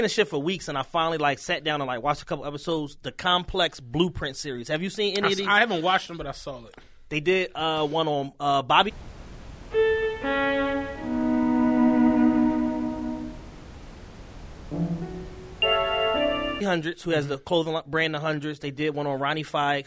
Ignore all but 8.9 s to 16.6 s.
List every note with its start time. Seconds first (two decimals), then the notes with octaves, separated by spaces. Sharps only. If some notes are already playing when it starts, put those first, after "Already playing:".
9.72 A4
10.23 C#4
10.99 B3 D#4
14.71 D3 E3 F3
15.02 F#4
15.62 G4 A4 C#5 E5 F5 F7
16.14 C4 D4 E4 D5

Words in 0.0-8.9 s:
this shit for weeks and I finally like sat down and like watched a couple episodes. The Complex Blueprint series. Have you seen any I, of these? I haven't watched them, but I saw it. They did uh, one on uh, Bobby